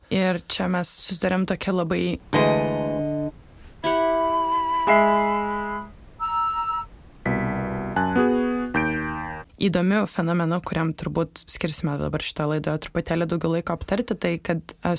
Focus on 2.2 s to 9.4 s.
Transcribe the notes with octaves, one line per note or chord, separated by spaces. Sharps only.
D2 D3 E3 G#3 D#5
E4 G4 F#5 B5
G#3 E5 C7
A#5 E6
C2 B2 B6
F#2 G#5 A5 F#6
B3 F#4 G#4
D#2 G6 D7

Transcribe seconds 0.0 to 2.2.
Ir čia mes susidarėm tokia labai